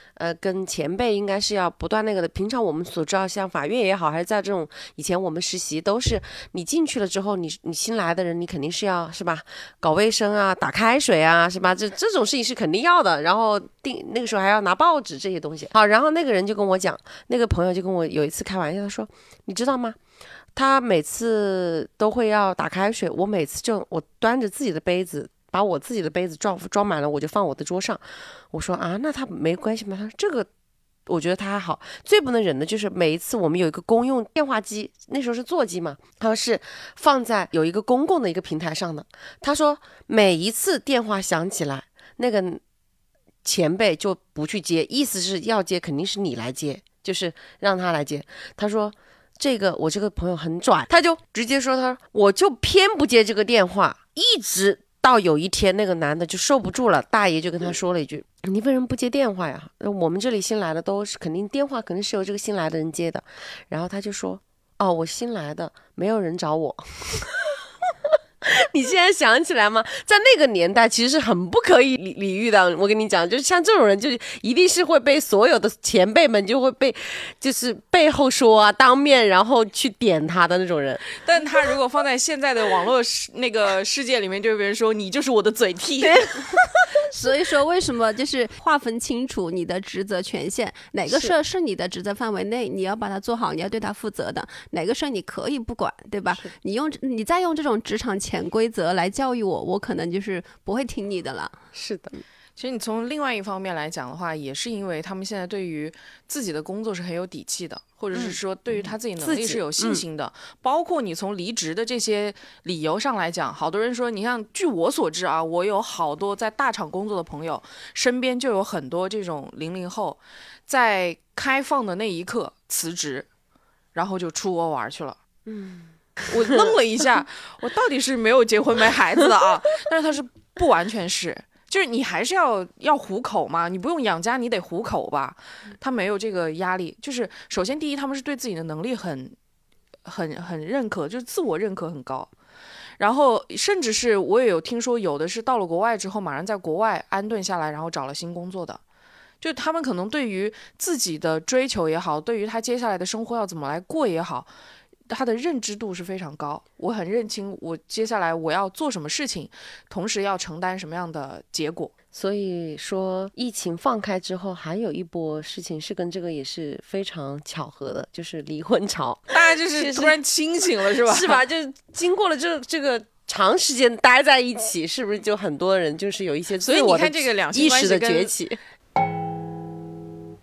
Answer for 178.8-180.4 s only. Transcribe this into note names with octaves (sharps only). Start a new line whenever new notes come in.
G#2 E3 G5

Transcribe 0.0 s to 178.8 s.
呃，跟前辈应该是要不断那个的。平常我们所知道，像法院也好，还是在这种以前我们实习，都是你进去了之后，你你新来的人，你肯定是要是吧，搞卫生啊，打开水啊，是吧？这这种事情是肯定要的。然后定那个时候还要拿报纸这些东西。好，然后那个人就跟我讲，那个朋友就跟我有一次开玩笑，他说，你知道吗？他每次都会要打开水，我每次就我端着自己的杯子。把我自己的杯子装装满了，我就放我的桌上。我说啊，那他没关系吗？他说这个，我觉得他还好。最不能忍的就是每一次我们有一个公用电话机，那时候是座机嘛，他说是放在有一个公共的一个平台上的。他说每一次电话响起来，那个前辈就不去接，意思是要接肯定是你来接，就是让他来接。他说。这个我这个朋友很拽，他就直接说他说我就偏不接这个电话，一直到有一天那个男的就受不住了，大爷就跟他说了一句：“你为什么不接电话呀？我们这里新来的都是肯定电话肯定是由这个新来的人接的。”然后他就说：“哦，我新来的，没有人找我。”你现在想起来吗？在那个年代，其实是很不可以理理喻的。我跟你讲，就是像这种人，就一定是会被所有的前辈们就会被，就是背后说啊，当面然后去点他的那种人。但他如果放在现在的网络世那个世界里面，就会被人说你就是我的嘴替。所以说，为什么就是划分清楚你的职责权限，哪个事儿是你的职责范围内，你要把它做好，你要对他负责的；哪个事儿你可以不管，对吧？你用你再用这种职场潜规则来教育我，我可能就是不会听你的了。是的，其实你从另外一方面来讲的话，也是因为他们现在对于自己的工作是很有底气的，或者是说对于他自己能力是有信心的。包括你从离职的这些理由上来讲，好多人说，你像据我所知啊，我有好多在大厂工作的朋友，身边就有很多这种零零后，在开放的那一刻辞职，然后就出国玩去了。嗯，我愣了一下，我到底是没有结婚没孩子的啊？但是他是不完全是，就是你还是要要糊口嘛，你不用养家，你得糊口吧？他没有这个压力，就是首先第一，他们是对自己的能力很很很认可，就是自我认可很高。然后，甚至是我也有听说，有的是到了国外之后，马上在国外安顿下来，然后找了新工作的。就他们可能对于自己的追求也好，对于他接下来的生活要怎么来过也好，他的认知度是非常高，我很认清我接下来我要做什么事情，同时要承担什么样的结果。所以说，疫情放开之后，还有一波事情是跟这个也是非常巧合的，就是离婚潮，大家就是突然清醒了，是吧？是吧？就是经过了这这个。长时间待在一起，是不是就很多人就是有一些所以你看这个 两性关系跟崛起？